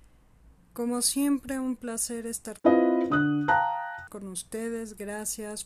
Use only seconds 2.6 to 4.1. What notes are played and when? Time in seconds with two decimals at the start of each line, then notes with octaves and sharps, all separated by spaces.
2.64 C4 E4 F4 B4 D#5 F5
3.10 D3 D#6 F#6
3.48 F5 G5 A5 A#5 F#6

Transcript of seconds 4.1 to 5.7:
con ustedes. Gracias